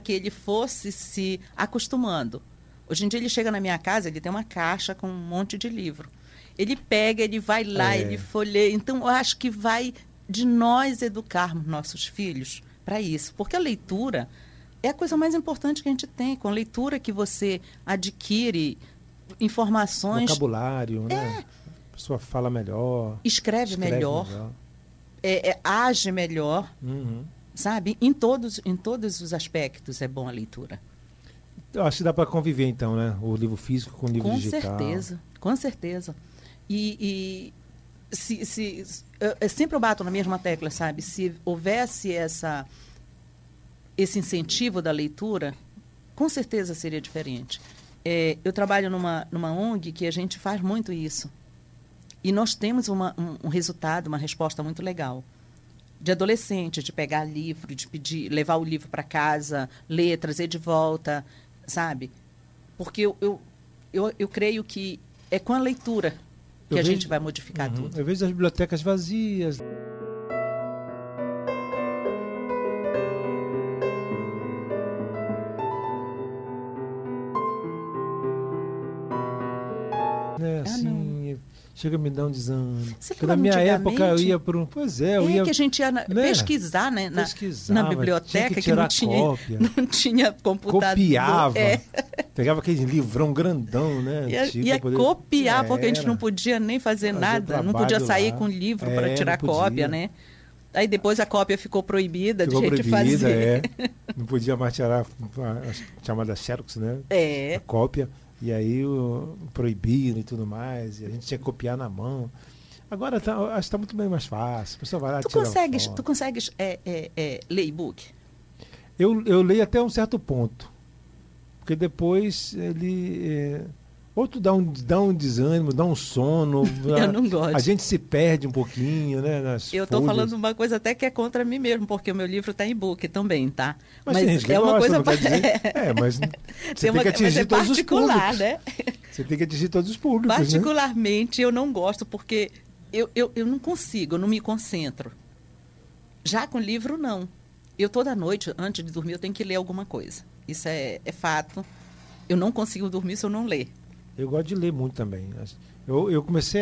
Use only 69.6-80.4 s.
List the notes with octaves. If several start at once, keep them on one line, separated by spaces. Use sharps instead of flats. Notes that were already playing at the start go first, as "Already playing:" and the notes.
Already playing: B2 A3
A3
A3
B2 E5
B3
B2
B3 D5
B3 C5
C5
B3 D5
G#3 C5
B3
B4
G#3
D5
C3 C5
B3
C3
G#3 C5
A2
B3
G#3 D5
A2
E5
A2
C3 A5
B5
B3 A5
C3
B3
C3
B3
A3 C6
E3
C3
C3
E3
C3
B2 B5
B2
A3
G#5
B2 A5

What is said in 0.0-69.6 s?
que ele fosse se acostumando. Hoje em dia ele chega na minha casa, ele tem uma caixa com um monte de livro. Ele pega, ele vai lá, é. ele folheia. Então, eu acho que vai de nós educarmos nossos filhos para isso. Porque a leitura é a coisa mais importante que a gente tem. Com a leitura que você adquire informações. Vocabulário, né? é. né? A pessoa fala melhor. Escreve, escreve melhor. melhor. É, é, age melhor. Uhum. Sabe? Em todos, em todos os aspectos é bom a leitura. Eu acho que dá para conviver então, né? O livro físico com o livro com digital. Com certeza, com certeza. E, e se, se, eu, sempre eu bato na mesma tecla, sabe? Se houvesse essa, esse incentivo da leitura, com certeza seria diferente. É, eu trabalho numa, numa ONG que a gente faz muito isso. E nós temos uma, um, um resultado, uma resposta muito legal de adolescente, de pegar livro, de pedir, levar o livro para casa, ler, trazer de volta sabe? Porque eu, eu, eu, eu creio que é com a leitura que Eu a vejo- gente vai modificar Uhum. tudo. Eu vejo as bibliotecas vazias,